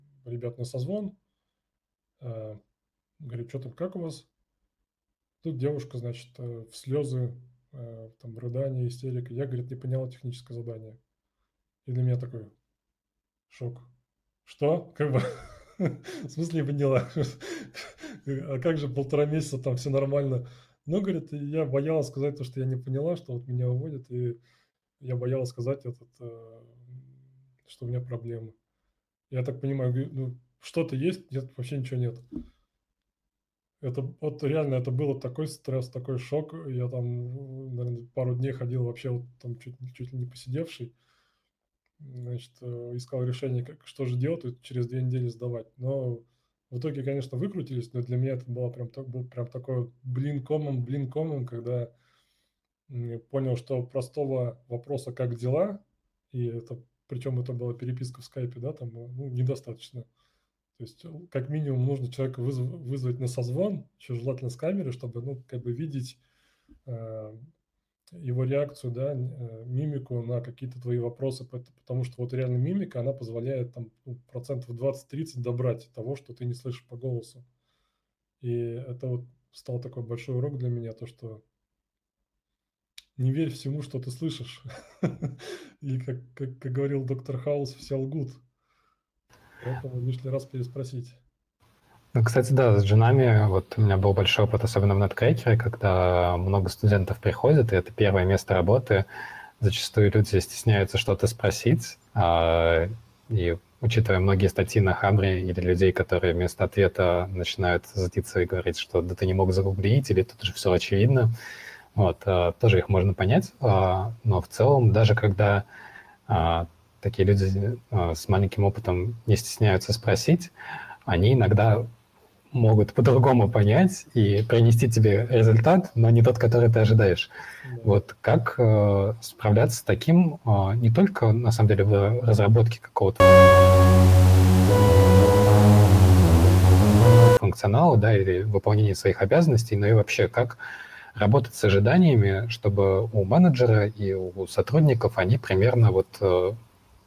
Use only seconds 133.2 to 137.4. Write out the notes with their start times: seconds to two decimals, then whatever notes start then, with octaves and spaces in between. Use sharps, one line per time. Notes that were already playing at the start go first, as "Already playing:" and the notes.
Already playing: F#2 C#5
133.52 F#2
134.68 G#2 B4
134.88 E2
134.94 F#2
135.20 G#2
135.46 G#2
135.85 F#2
136.24 E2
136.43 F#2
136.63 F#2
136.81 G#2
137.01 A#2 B4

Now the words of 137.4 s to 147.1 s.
функционала, да, или выполнении своих обязанностей, но и вообще как работать с ожиданиями, чтобы у менеджера и у сотрудников они примерно вот э,